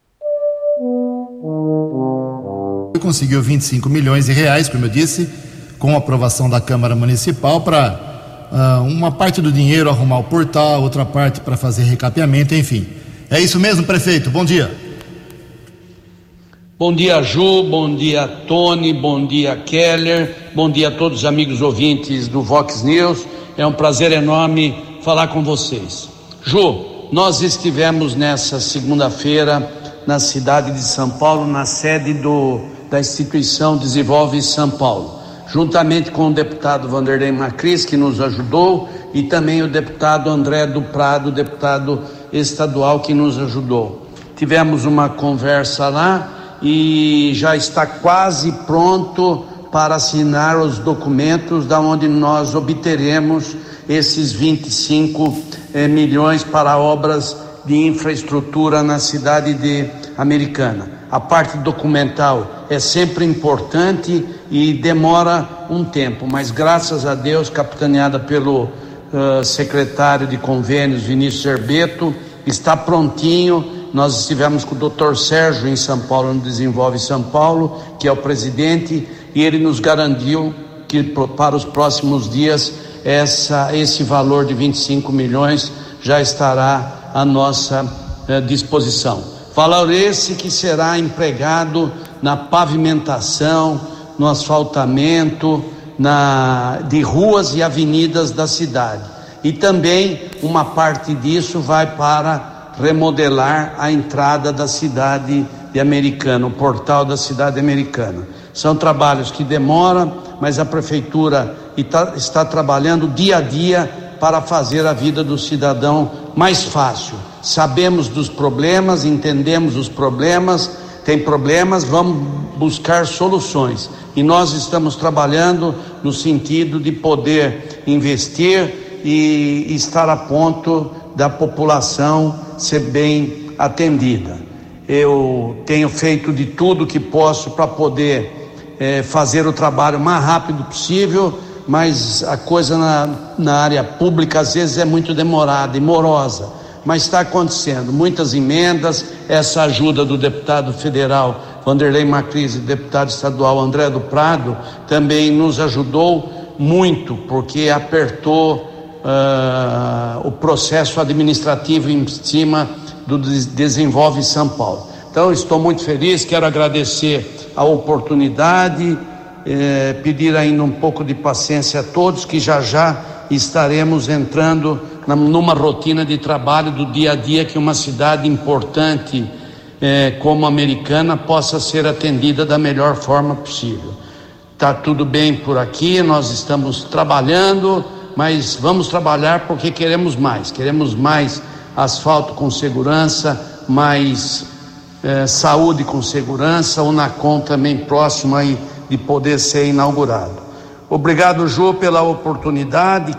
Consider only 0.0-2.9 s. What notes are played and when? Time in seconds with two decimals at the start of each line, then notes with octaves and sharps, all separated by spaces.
0.24 D5
0.80 B3
1.43 D#3
1.92 C3
2.41 G2